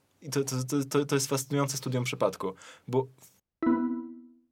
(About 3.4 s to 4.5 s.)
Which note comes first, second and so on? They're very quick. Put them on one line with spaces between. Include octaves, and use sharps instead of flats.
E4 B3 C4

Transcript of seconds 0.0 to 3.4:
to, to, to, to jest fascynujące studium przypadku, bo